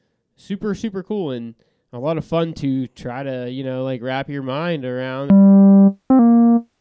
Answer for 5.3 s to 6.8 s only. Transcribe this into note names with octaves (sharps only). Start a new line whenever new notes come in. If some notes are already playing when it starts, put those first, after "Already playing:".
Already playing: G3
C4
A#3